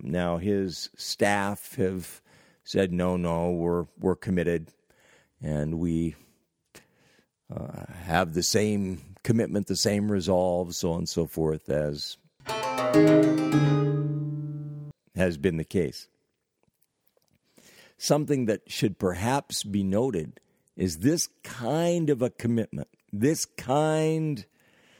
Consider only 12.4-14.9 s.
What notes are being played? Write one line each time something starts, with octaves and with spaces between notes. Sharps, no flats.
A3
C4
B2
D#3 G#3
C3
G4
C4
D3 G#4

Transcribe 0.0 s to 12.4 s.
Now his staff have said, no, no, we're, we're committed and we uh, have the same commitment, the same resolve, so on and so forth, as